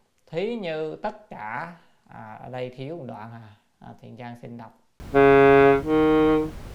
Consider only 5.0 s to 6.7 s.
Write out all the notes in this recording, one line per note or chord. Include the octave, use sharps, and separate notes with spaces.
C#3
D#3